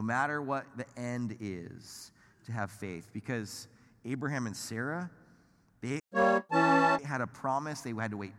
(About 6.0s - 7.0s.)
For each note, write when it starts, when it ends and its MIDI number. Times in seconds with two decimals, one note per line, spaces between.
6.14 6.37 55
6.14 6.37 58
6.14 6.37 73
6.52 6.95 52
6.52 6.95 61
6.52 6.95 81